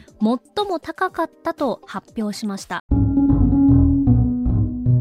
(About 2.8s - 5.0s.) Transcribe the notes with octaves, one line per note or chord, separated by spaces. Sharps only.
A#1 G#2 C#4
C#4
C#4
G#1 F#2 C#3 C#4
B3
C#4
E1 E2 B2
B1 A#2 B3
A#1 G#2
B2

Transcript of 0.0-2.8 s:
最も高かったと発表しました。